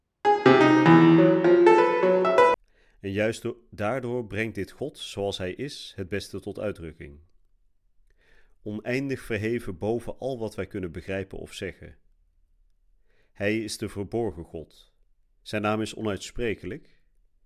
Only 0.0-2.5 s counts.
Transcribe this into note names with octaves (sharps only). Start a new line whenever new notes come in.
G#4
C3
D#4
E2
F#3
F3
A4
B4
F#3
E5
B4